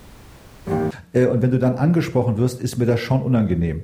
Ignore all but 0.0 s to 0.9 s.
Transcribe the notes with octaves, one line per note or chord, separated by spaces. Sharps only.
A1 D#2 G4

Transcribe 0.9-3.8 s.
Äh, Und wenn du dann angesprochen wirst, ist mir das schon unangenehm.